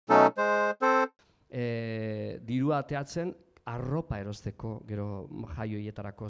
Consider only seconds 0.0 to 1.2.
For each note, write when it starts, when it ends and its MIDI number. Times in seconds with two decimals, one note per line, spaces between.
0.10 0.27 47
0.10 0.27 54
0.10 0.27 57
0.10 0.27 61
0.10 0.27 63
0.10 0.27 69
0.38 0.71 56
0.38 0.71 72
0.82 1.04 60
0.82 1.04 69
0.82 1.04 72